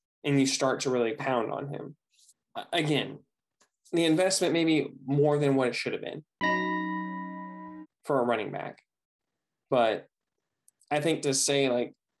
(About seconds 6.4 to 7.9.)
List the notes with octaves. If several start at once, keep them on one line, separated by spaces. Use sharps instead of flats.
F#3 C#4 D#4 B5 A#6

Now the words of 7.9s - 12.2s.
for a running back. But I think to say like